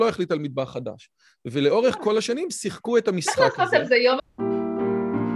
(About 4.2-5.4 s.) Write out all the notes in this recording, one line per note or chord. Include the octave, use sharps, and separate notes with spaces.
A#2 G3 A#3 E4 G4
A#2 G3 A#3 E4 G4
A#2 F3 A#3 D4